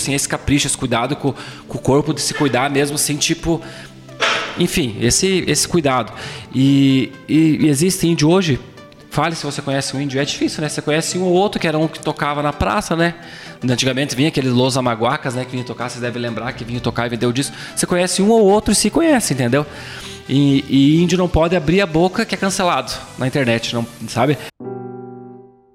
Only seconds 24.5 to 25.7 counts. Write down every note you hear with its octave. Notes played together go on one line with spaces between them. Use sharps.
B2 G3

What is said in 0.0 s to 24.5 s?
assim, esse capricho, esse cuidado com, com o corpo, de se cuidar mesmo, assim, tipo. Enfim, esse, esse cuidado. E, e, e existe índio hoje Fale se você conhece um índio. É difícil, né? Você conhece um ou outro, que era um que tocava na praça, né? Antigamente vinha aqueles Los Amaguacas, né? Que vinha tocar, vocês devem lembrar que vinha tocar e vendeu o disco. Você conhece um ou outro e se conhece, entendeu? E, e, índio não pode abrir a boca que é cancelado na internet, não sabe?